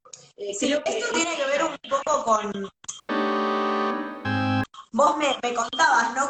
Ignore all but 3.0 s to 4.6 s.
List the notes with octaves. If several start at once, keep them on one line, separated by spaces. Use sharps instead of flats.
A3 B3 D4 D#4 G4 C#5
G#2 C4 G5 G#5 E6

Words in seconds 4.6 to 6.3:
vos me, contabas, ¿no?